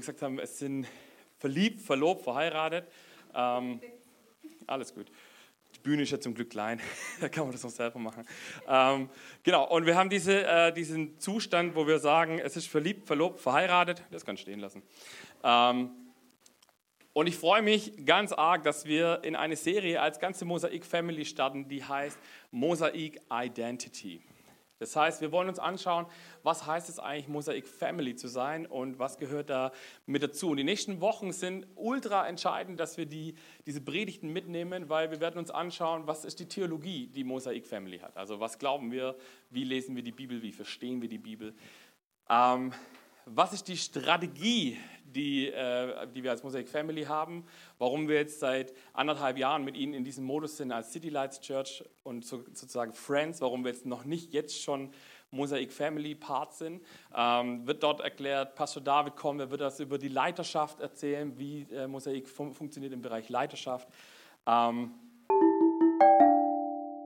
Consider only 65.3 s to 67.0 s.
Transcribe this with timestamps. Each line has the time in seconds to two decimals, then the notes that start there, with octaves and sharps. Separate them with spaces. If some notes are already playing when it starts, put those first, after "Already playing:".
Already playing: G4 A5
65.41 E4
65.61 E4
65.81 E4
66.01 D5 G5
66.20 D4 F5